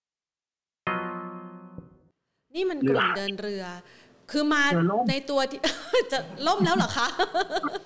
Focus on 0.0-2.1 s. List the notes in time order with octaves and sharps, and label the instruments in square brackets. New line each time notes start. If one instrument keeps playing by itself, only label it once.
[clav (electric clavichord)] F3 F#3 B3 F4 D#5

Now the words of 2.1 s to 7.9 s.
นี่มันกลุ่มเดินเรือคือมาในตัวที่จะล่มแล้วเหรอคะ